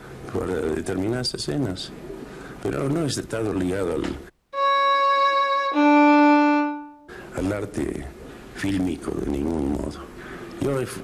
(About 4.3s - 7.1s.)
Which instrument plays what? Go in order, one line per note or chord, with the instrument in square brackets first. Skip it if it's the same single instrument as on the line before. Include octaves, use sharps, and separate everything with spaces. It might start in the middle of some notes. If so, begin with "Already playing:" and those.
[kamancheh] C#5
D4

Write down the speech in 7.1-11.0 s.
al arte fílmico de ningún modo. Yo